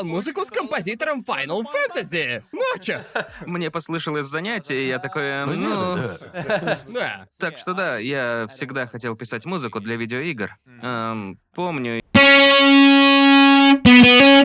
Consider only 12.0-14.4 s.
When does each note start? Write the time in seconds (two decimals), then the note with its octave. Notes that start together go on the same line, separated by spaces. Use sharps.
12.16 C#4
13.86 B3
14.03 B3
14.20 C#4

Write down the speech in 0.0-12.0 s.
музыку с композитором Final Fantasy. Ну а чё? Мне послышалось занятие, и я такой, э, ну... Да. Так что да, я всегда хотел писать музыку для видеоигр. Эм, помню,